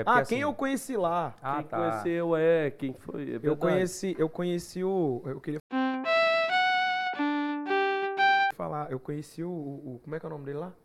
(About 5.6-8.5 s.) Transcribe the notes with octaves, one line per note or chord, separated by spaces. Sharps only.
C4
E5
F#5
D4
G4
G5